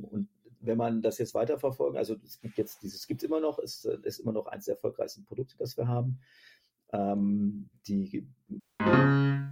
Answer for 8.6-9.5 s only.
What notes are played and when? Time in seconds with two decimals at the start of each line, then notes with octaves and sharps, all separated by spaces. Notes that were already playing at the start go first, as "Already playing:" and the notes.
8.80 G#2
8.86 F3
8.93 C#3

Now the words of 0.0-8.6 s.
Und wenn man das jetzt weiterverfolgt, also es gibt jetzt dieses gibt es immer noch, ist, ist immer noch eines der erfolgreichsten Produkte, das wir haben. Ähm, die,